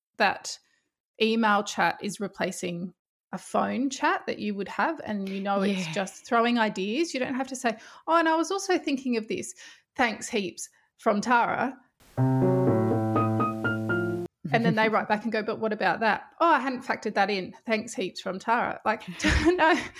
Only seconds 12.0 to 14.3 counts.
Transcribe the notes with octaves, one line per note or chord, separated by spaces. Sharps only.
C3
F#3
A2
A2
A2 D#6
A2 D#6
A2 F6
F3 F6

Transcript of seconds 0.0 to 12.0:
that email chat is replacing a phone chat that you would have and you know it's just throwing ideas you don't have to say oh and i was also thinking of this thanks heaps from tara